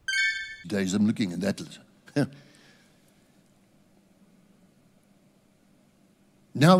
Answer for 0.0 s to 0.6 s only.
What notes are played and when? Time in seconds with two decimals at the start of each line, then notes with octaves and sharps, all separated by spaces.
0.08 G6
0.13 C#7
0.18 A6